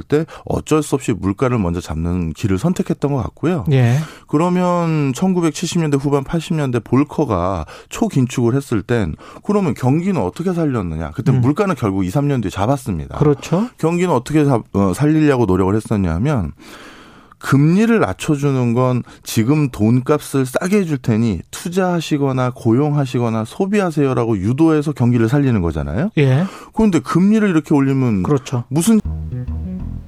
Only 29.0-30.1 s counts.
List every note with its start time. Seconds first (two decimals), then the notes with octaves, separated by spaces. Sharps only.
29.05 D#2
29.32 B2
29.48 D#2
29.64 F#3
29.80 E1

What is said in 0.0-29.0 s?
때 어쩔 수 없이 물가를 먼저 잡는 길을 선택했던 것 같고요. 예. 그러면 1970년대 후반 80년대 볼커가 초긴축을 했을 땐 그러면 경기는 어떻게 살렸느냐? 그때 음. 물가는 결국 2, 3년 뒤에 잡았습니다. 그렇죠. 경기는 어떻게 어, 살리려고 노력을 했었냐면 금리를 낮춰주는 건 지금 돈값을 싸게 해줄 테니 투자하시거나 고용하시거나 소비하세요라고 유도해서 경기를 살리는 거잖아요. 예. 그런데 금리를 이렇게 올리면 그렇죠. 무슨